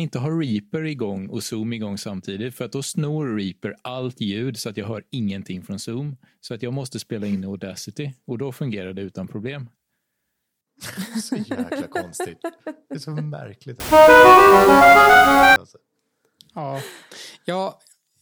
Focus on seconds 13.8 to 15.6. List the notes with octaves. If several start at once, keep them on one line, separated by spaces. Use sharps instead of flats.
D#4
B4
F#4
G4
G3
C#4
F5
G#4
F#5
C#4
G5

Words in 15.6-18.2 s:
alltså. Ja. Jag,